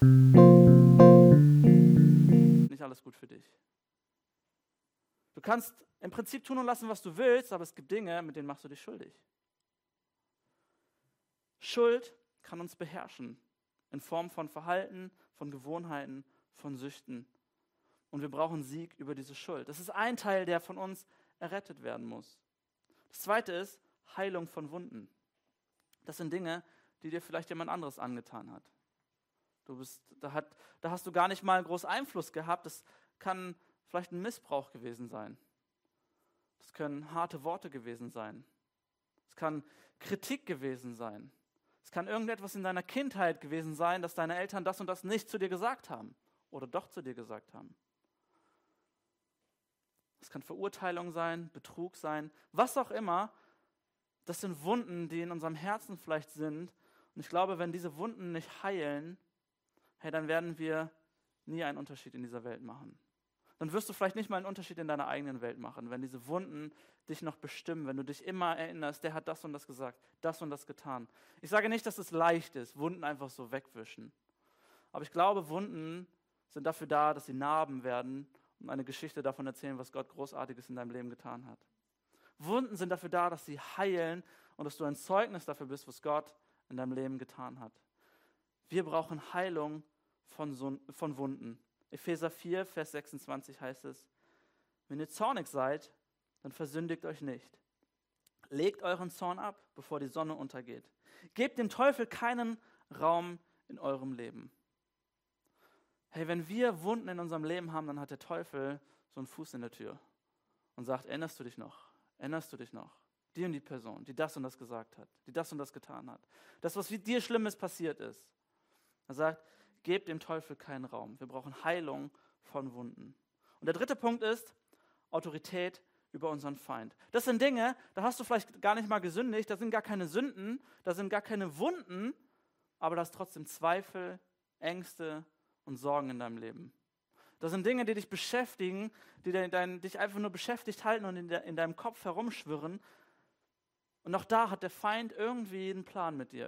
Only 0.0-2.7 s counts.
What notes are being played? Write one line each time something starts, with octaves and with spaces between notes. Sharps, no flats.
C3
F3 A#3 F4 C5
C3
F3 A#3 F4 C5
D3
F3 A#3
D3
F3 A#3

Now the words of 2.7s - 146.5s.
nicht alles gut für dich. Du kannst im Prinzip tun und lassen, was du willst, aber es gibt Dinge, mit denen machst du dich schuldig. Schuld kann uns beherrschen in Form von Verhalten, von Gewohnheiten, von Süchten. Und wir brauchen Sieg über diese Schuld. Das ist ein Teil, der von uns errettet werden muss. Das zweite ist Heilung von Wunden. Das sind Dinge, die dir vielleicht jemand anderes angetan hat. Du bist, da, hat, da hast du gar nicht mal groß Einfluss gehabt. Das kann vielleicht ein Missbrauch gewesen sein. Das können harte Worte gewesen sein. Es kann Kritik gewesen sein. Es kann irgendetwas in deiner Kindheit gewesen sein, dass deine Eltern das und das nicht zu dir gesagt haben oder doch zu dir gesagt haben. Es kann Verurteilung sein, Betrug sein, was auch immer. Das sind Wunden, die in unserem Herzen vielleicht sind. Und ich glaube, wenn diese Wunden nicht heilen, hey, dann werden wir nie einen Unterschied in dieser Welt machen. Dann wirst du vielleicht nicht mal einen Unterschied in deiner eigenen Welt machen, wenn diese Wunden dich noch bestimmen, wenn du dich immer erinnerst, der hat das und das gesagt, das und das getan. Ich sage nicht, dass es leicht ist, Wunden einfach so wegwischen. Aber ich glaube, Wunden sind dafür da, dass sie Narben werden und eine Geschichte davon erzählen, was Gott Großartiges in deinem Leben getan hat. Wunden sind dafür da, dass sie heilen und dass du ein Zeugnis dafür bist, was Gott in deinem Leben getan hat. Wir brauchen Heilung von, von Wunden. Epheser 4, Vers 26 heißt es, wenn ihr zornig seid, dann versündigt euch nicht. Legt euren Zorn ab, bevor die Sonne untergeht. Gebt dem Teufel keinen Raum in eurem Leben. Hey, wenn wir Wunden in unserem Leben haben, dann hat der Teufel so einen Fuß in der Tür und sagt, erinnerst du dich noch? Erinnerst du dich noch? die und die Person, die das und das gesagt hat, die das und das getan hat. Das, was dir Schlimmes passiert ist. Er sagt, gebt dem Teufel keinen Raum. Wir brauchen Heilung von Wunden. Und der dritte Punkt ist Autorität über unseren Feind. Das sind Dinge, da hast du vielleicht gar nicht mal gesündigt, da sind gar keine Sünden, da sind gar keine Wunden, aber da ist trotzdem Zweifel, Ängste und Sorgen in deinem Leben. Das sind Dinge, die dich beschäftigen, die dein, dein, dich einfach nur beschäftigt halten und in, de, in deinem Kopf herumschwirren. Und auch da hat der Feind irgendwie einen Plan mit dir.